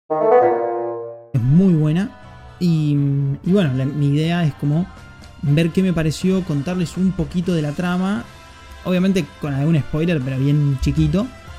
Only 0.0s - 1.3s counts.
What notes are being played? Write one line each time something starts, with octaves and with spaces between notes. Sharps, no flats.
D#3
A3
B3
A#2
A#2